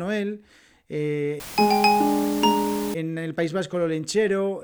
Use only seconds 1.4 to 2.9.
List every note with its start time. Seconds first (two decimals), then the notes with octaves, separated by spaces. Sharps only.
1.58 G#3 G#5
1.71 G5
1.84 G#5
2.00 D4
2.43 G#3 A#5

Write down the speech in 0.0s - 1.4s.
Noel, eh,